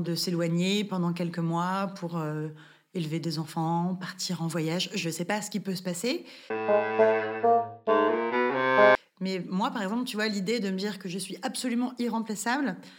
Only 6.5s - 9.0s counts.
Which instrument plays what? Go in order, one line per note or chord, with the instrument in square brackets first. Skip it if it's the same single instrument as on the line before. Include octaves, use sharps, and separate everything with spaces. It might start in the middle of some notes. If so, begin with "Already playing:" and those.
Already playing: [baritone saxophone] A2
[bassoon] G#3
A3
A#3
[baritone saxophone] G#2 [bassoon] A3
[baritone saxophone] A#2
B2
C#3
C3
[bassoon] G#3